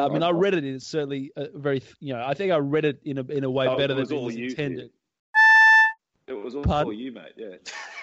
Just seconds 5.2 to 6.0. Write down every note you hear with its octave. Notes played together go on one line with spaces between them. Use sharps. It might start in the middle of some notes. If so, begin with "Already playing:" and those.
A5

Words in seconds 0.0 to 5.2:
I mean, I, I read it. It's certainly a very, you know, I think I read it in a in a way oh, better than it was intended.